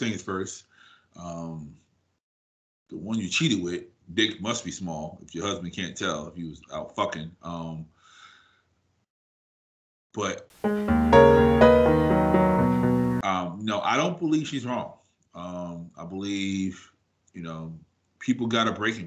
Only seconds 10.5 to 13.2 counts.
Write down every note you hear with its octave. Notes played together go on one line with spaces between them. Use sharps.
G#3
D#2
C#3 A#4 C#5
D#2
A#3 B4 D#5
D#3
F#3
F#3
B2
B2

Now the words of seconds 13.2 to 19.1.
um, no, I don't believe she's wrong. Um, I believe, you know, people got a breaking